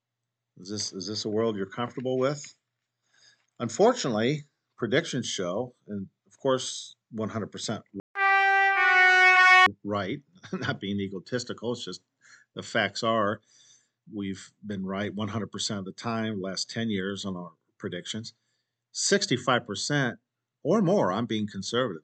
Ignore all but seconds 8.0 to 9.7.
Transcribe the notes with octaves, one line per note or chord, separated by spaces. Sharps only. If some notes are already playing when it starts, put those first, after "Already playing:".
G4
F#4
F#4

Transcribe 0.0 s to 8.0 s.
Is this is this a world you're comfortable with? Unfortunately, predictions show, and of course, 100%